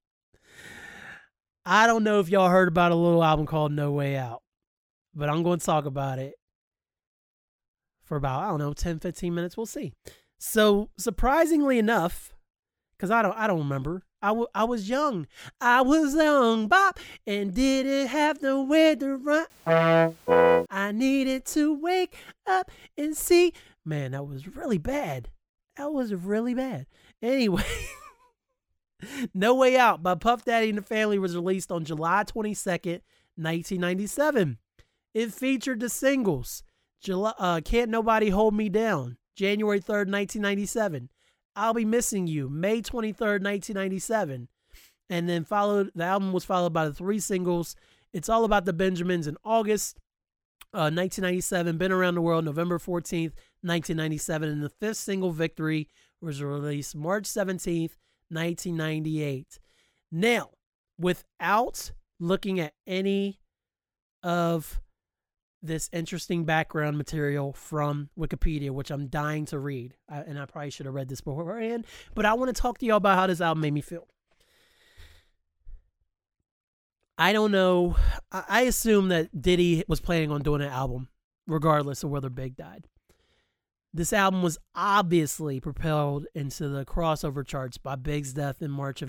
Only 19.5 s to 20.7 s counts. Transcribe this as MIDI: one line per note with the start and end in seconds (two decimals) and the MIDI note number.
19.66 20.03 52
20.28 20.58 41
20.28 20.58 71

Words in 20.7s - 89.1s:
I needed to wake up and see. Man, that was really bad. That was really bad. Anyway, No Way Out by Puff Daddy and the Family was released on July 22nd, 1997. It featured the singles July, uh, Can't Nobody Hold Me Down, January 3rd, 1997. I'll Be Missing You, May 23rd, 1997. And then followed, the album was followed by the three singles. It's All About the Benjamins in August uh, 1997, Been Around the World, November 14th, 1997. And the fifth single, Victory, was released March 17th, 1998. Now, without looking at any of this interesting background material from Wikipedia, which I'm dying to read. I, and I probably should have read this beforehand, but I want to talk to y'all about how this album made me feel. I don't know. I, I assume that Diddy was planning on doing an album, regardless of whether Big died. This album was obviously propelled into the crossover charts by Big's death in March of